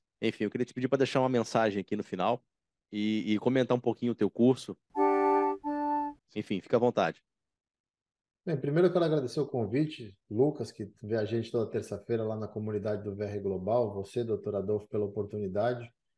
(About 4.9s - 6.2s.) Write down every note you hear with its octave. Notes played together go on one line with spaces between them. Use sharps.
D4 G4 F#5 A5
D4 A5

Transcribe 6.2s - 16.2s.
Enfim, fica à vontade. Bem, primeiro eu quero agradecer o convite, Lucas, que vê a gente toda terça-feira lá na comunidade do VR Global, você, doutor Adolfo, pela oportunidade.